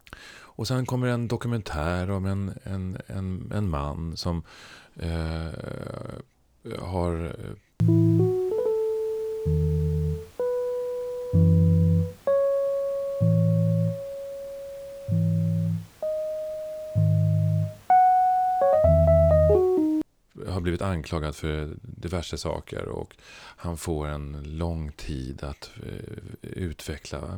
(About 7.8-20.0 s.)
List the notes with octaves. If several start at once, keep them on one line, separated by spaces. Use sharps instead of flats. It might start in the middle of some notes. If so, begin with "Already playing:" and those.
Already playing: A2 E3
E4
F#4
A4
B4
A4
E2 D#3
B4
F#2 E3
C#5
A2 E3
G#2 E3
D#5
G#2 D#3
F#5
C#5
D#5
E2 D#3 E5
E5
D#5
G#4
F#4
D#4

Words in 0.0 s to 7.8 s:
Och sen kommer en dokumentär om en, en, en, en man som eh, har,